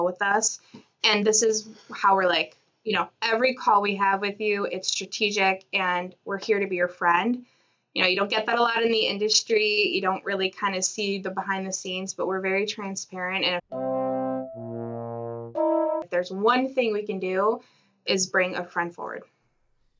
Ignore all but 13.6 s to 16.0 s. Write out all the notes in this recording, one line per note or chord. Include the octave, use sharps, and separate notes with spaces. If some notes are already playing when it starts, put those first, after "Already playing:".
C3 G3 C4 E5
A#2
E4 D5 D#5 A#5